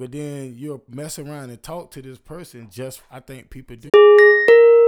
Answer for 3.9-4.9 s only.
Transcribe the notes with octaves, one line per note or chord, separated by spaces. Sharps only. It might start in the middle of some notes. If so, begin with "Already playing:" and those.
G#4
A#6
A#4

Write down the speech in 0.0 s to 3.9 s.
But then you'll mess around and talk to this person. Just I think people do